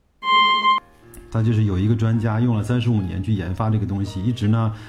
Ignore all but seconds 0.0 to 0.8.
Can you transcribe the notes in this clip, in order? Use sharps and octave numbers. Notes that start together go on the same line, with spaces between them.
C6